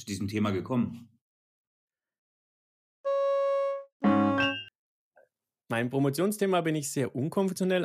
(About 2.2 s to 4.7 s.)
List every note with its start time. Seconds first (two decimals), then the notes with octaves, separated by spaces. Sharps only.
3.06 C#5
4.04 G#2 C#4
4.38 G6 E7 F7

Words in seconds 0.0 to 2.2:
zu diesem Thema gekommen?